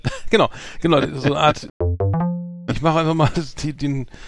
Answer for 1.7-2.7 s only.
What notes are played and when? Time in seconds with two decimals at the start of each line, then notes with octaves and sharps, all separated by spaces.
1.81 F2
2.00 G2
2.14 E3
2.20 F3